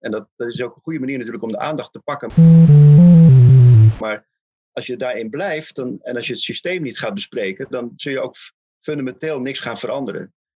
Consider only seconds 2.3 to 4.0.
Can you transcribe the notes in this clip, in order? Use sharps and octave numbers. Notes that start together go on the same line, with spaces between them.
E3
D3
F3
E3
C3
B2
C3
B2
A2